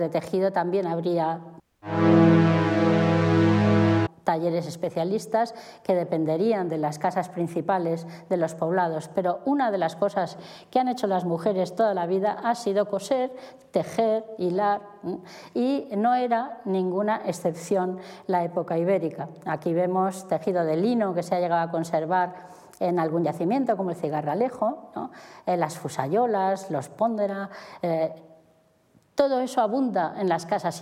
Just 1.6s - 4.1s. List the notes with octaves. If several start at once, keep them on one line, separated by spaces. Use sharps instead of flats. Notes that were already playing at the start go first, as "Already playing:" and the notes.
G#2 E3